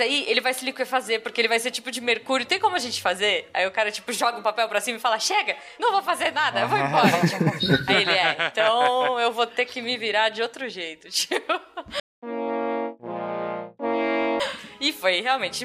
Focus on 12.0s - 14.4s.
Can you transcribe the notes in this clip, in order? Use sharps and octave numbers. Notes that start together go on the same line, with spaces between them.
A#3 C#4 E4
A#2 F3 G#3
A#3 C#4 E4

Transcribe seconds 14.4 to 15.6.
E foi realmente